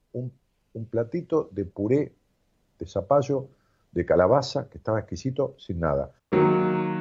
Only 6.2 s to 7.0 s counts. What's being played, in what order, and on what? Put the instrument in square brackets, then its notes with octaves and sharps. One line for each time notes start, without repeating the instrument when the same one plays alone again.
[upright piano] D#3 F#3 A#3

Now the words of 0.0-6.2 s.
un, un platito de puré de zapallo, de calabaza, que estaba exquisito, sin nada.